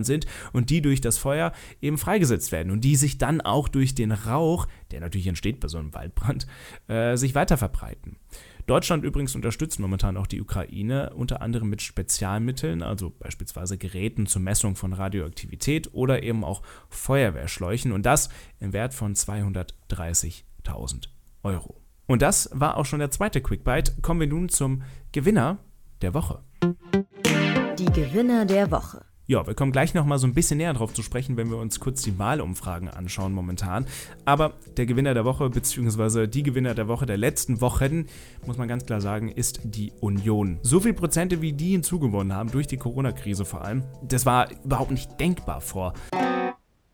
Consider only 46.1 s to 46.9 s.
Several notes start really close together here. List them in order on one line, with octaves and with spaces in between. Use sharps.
F#3 F#4 C4 B3